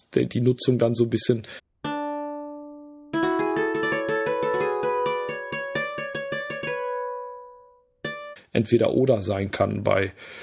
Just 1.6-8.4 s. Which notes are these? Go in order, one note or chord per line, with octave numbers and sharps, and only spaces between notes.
D4
E4
F#4
G#4
A4
A4
D5
C#5
A4
B4
A4
F#4
G#4
B4
D5
C#5
C#5
D5
C#5
C#5
D5
C#5
B4 C#5
D5